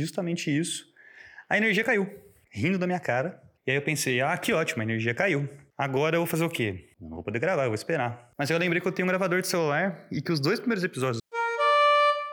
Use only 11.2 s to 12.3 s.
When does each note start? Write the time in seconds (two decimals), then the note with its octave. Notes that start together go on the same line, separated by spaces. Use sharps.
11.33 A#4
11.59 D5